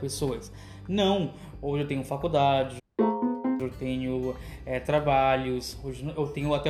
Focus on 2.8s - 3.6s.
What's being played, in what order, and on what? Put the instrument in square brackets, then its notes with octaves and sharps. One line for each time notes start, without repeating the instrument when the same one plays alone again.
[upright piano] A3 [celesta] G#4 C5 F5 A#5
[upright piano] B3
C4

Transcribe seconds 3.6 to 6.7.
eu tenho é, trabalhos, hoje eu tenho até